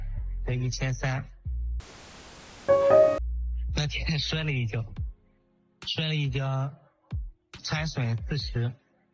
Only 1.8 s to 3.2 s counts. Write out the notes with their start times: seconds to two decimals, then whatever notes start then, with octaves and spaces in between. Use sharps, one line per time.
2.68 C#5
2.90 D#5